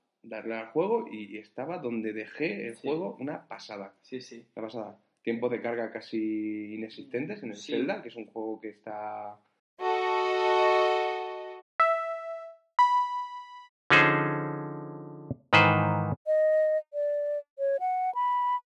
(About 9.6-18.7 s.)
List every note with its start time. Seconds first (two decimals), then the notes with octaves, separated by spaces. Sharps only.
9.80 F#4 A4 D#5
11.80 E5
12.79 B5
13.90 D3 F3 C#4 D#4 G#4 C5
15.53 G#2 D#3 E3 B4 C5
16.27 D#5
16.94 D5
17.59 C#5
17.80 F#5
18.15 B5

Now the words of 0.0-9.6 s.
darle al juego, y estaba donde dejé el Sí. juego una pasada. Sí, sí. Una pasada. Tiempos de carga casi inexistentes en el Sí. Zelda, que es un juego que está.